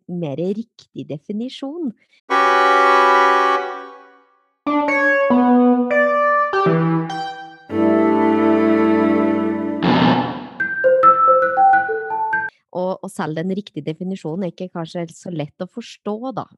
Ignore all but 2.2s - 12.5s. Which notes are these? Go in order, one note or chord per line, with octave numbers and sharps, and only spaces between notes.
C#4 F#4 G4 B4 B5 C#6
D4
C#5
B3
D5
G4
E3
G5
G2 A3 D4 E4
F2 B2
G6
C5
E6
C5
F#6
G5
F#6
A4
A5
G6